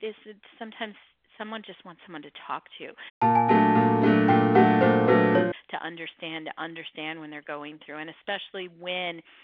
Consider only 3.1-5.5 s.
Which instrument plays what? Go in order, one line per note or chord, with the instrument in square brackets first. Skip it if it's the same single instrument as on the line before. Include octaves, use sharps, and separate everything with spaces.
[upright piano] A#2 [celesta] A5
[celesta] G#5
[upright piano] F#3 A3 D4 [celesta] A5
[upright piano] A#2
F#3 A3 D4
[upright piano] A#2 [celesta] G5
[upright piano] F#3 A3 D4 [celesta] F#5
[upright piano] A#2 [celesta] C5
[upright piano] F#3 A3 D4 [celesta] B4
[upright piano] F3 [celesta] C#5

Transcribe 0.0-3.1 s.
This sometimes someone just wants someone to talk to